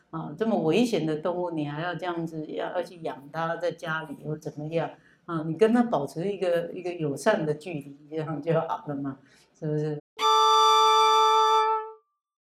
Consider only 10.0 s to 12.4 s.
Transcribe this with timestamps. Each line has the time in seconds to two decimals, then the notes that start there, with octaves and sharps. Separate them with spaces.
10.19 A4 D6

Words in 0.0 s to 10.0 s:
啊，这么危险的动物，你还要这样子要要去养它在家里或怎么样？啊，你跟他保持一个一个友善的距离，这样就好了嘛，是不是？